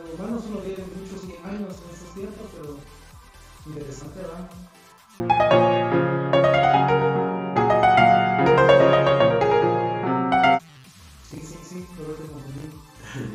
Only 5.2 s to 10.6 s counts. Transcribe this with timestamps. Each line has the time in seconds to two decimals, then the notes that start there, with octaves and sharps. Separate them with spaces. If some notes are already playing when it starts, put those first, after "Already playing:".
Already playing: A#2 F3
5.30 G#5
5.40 D#5
5.51 A#2 F3 C#5
5.92 C#3 F3
6.33 C#3 F3 C#5
6.44 D#5
6.54 F5
6.63 F#5
6.74 C#3 F#3 G#5
6.88 A#4
7.02 A#4
7.15 C#3 F#3
7.56 A#2 F#3 G#4
7.70 D#5
7.83 F#5
7.97 A#2 F#3 F5
8.38 C#3 F3
8.46 A#4
8.58 C5
8.69 C#5
8.80 C#3 F3 D#5
8.93 D#5
9.06 C#5
9.20 A#2 F3 C#5
9.30 A#4
9.41 G#4
9.51 A#4
9.62 A#2 F3
10.03 C3 F#3
10.32 F#5
10.43 C3 F5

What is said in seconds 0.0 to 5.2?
humanos solo viven muchos 100 años en esos tiempos, pero interesante, ¿verdad?